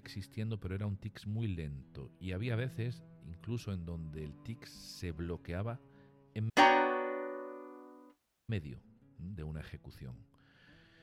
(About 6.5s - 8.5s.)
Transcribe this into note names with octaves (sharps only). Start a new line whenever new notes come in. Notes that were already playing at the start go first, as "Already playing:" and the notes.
B3 D4 F#4 C#5 G5 A#5